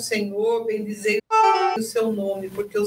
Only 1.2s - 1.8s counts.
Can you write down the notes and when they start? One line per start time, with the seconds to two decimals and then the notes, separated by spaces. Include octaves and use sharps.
1.31 A4
1.43 G4
1.54 F#4